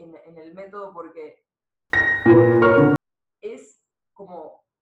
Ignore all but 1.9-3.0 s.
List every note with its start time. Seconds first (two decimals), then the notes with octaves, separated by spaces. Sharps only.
1.93 A#6
2.26 A#2 B4
2.61 A#4 C#5 C#6 F6
2.77 D3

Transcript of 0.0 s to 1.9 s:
en, el método, porque